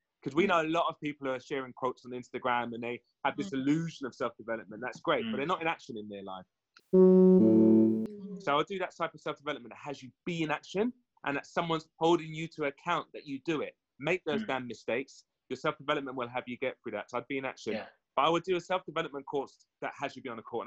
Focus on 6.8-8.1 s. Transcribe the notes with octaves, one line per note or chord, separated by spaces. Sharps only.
F#3
A2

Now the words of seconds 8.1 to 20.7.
So I'll do that type of self development that has you be in action and that someone's holding you to account that you do it. Make those Mm. damn mistakes. Your self development will have you get through that. So I'd be in action. Yeah. But I would do a self development course that has you be on the court.